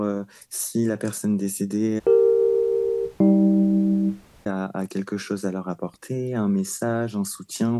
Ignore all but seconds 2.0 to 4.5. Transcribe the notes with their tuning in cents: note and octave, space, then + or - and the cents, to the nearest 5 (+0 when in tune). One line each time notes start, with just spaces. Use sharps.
G4 +0 A#4 -20
G3 +0 D#4 +45